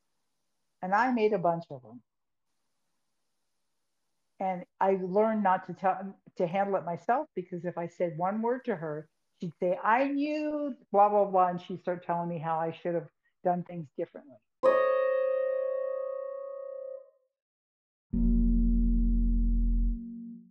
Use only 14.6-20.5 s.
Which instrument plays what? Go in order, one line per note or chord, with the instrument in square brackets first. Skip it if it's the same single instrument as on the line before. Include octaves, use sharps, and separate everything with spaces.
[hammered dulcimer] C5 C#5 D#5
[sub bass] E1 [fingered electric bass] F3 F#3 A#3